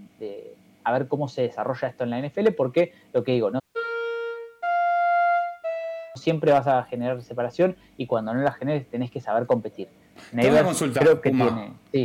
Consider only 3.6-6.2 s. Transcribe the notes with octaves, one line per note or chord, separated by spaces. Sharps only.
A#4
F5
E5